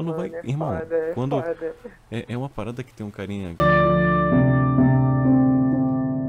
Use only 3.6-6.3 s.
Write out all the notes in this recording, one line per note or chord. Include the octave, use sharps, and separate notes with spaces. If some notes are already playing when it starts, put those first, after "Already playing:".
Already playing: D2 F3 D5
F3
C3
C3
C4
C4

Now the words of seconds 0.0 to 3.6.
é, não mano, vai. é Irmão, foda, é quando, é, é uma parada que tem um carinha